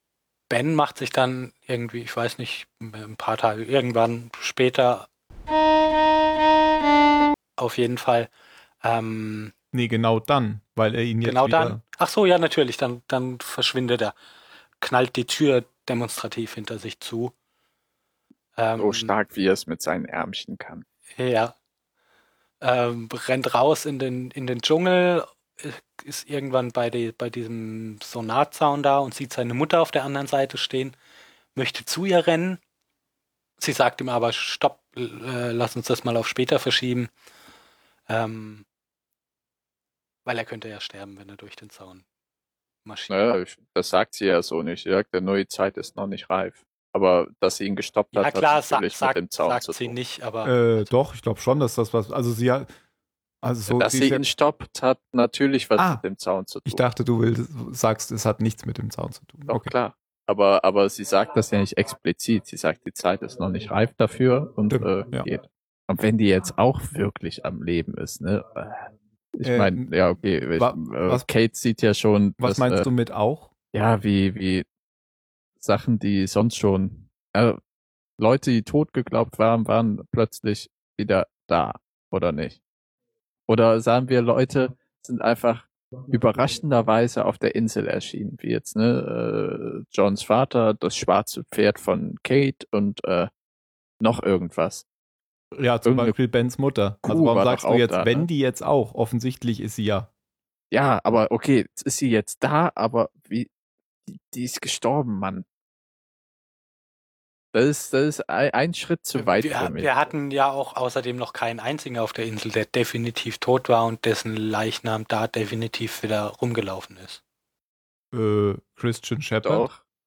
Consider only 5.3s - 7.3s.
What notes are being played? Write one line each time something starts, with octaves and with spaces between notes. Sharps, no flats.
D#4
D#4
D#4
D4